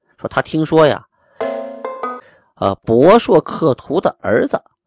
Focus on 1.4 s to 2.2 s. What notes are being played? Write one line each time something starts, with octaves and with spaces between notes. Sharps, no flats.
A#3 C4 C#5 E5
C5
B3